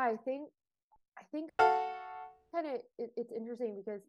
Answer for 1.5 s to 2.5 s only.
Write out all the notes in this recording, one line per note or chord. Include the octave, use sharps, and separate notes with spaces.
F#4 A4 F5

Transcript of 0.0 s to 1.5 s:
I think I think